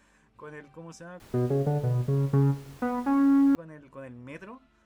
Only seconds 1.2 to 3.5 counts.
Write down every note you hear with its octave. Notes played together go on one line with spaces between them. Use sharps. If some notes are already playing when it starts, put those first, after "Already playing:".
B2
C#3
D3
B2
C#3
C#3
B3
C#4